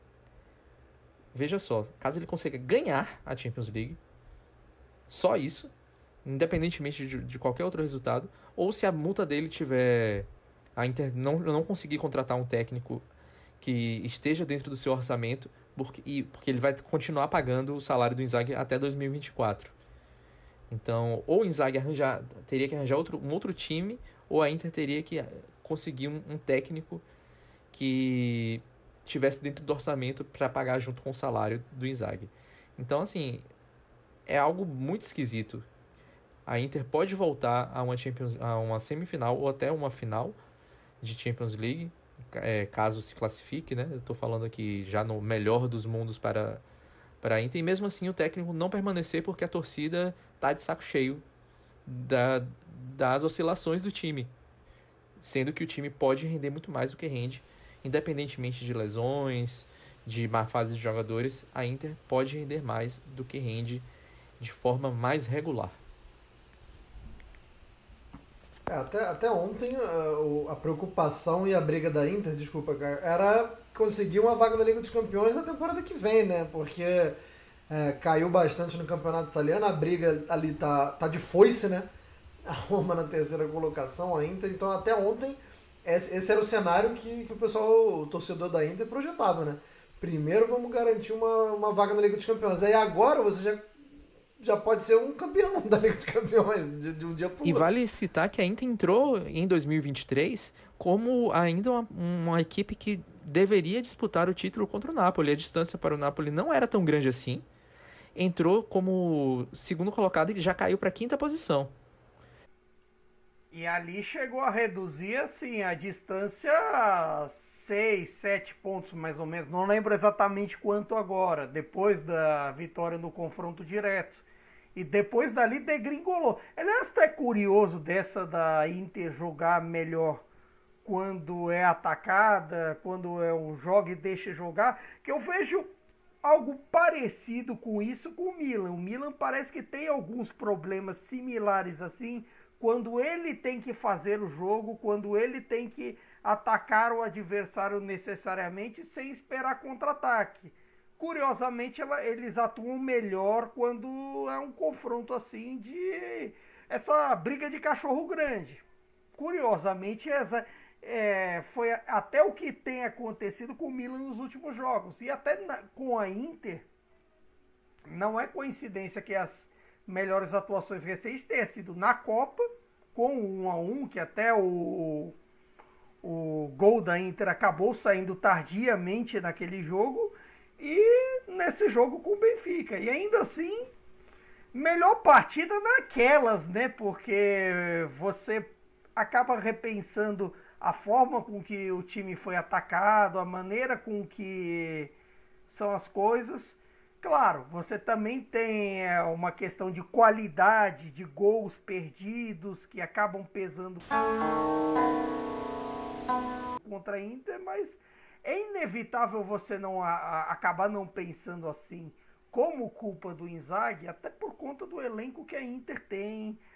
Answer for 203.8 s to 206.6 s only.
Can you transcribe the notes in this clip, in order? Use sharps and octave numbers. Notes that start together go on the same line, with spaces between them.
A3 C#4
D#3
C#3 B3
B3